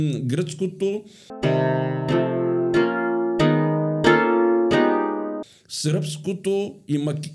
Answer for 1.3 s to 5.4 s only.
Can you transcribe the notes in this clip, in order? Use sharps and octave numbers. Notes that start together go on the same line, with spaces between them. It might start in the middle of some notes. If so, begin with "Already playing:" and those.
Already playing: A3 C4
C3 D#3 G3
F3 A3 C4
A#3 C#4 F4
D#3 G#3 B3 D#4
A#3 C#4 F4 A4
G#3 B3 D#4 G4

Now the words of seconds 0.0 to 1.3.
гръцкото,